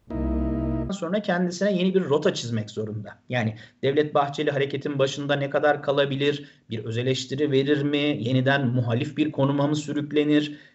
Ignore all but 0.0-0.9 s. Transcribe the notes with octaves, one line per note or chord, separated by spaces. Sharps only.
C2 A#3 D#4 E4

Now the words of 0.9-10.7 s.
sonra kendisine yeni bir rota çizmek zorunda. Yani Devlet Bahçeli hareketin başında ne kadar kalabilir, bir öz eleştiri verir mi, yeniden muhalif bir konuma mı sürüklenir?